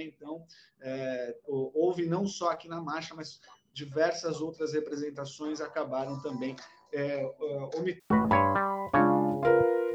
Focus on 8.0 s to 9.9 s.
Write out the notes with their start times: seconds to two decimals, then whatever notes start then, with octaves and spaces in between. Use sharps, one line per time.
8.10 A1 F#4 B4
8.31 G2 C#5 B5 C6
8.55 G3
8.93 C#3 G#3 D4 F4 C#5
9.43 F4 A#4 B4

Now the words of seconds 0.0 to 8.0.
Então, é, houve não só aqui na marcha, mas diversas outras representações acabaram também é,